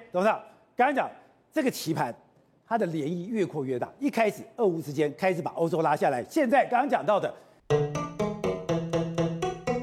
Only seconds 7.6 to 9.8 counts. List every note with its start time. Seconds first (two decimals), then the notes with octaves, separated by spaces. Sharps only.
7.71 D3
7.95 D4
8.20 G#3
8.44 F#2
8.69 E3
8.93 E3
9.18 E3
9.43 F#4
9.67 B3